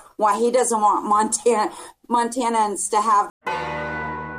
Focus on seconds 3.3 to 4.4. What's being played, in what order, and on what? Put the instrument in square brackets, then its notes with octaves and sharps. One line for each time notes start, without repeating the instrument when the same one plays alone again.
[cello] D#2 D#3 [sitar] A#2 F3 F#3 [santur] B4 [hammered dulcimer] A5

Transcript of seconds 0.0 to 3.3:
why he doesn't want Montana Montanans to have